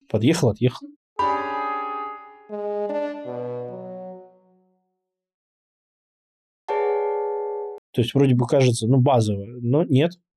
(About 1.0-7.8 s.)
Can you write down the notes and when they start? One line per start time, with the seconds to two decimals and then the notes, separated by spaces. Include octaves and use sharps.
1.19 C#4 D4 G4 G#4 B5
2.50 G#3
2.90 D4
3.26 B2
3.70 F#3
6.68 G#4 B4 C#5 D5 F#5 A5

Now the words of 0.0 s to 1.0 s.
Подъехал, отъехал.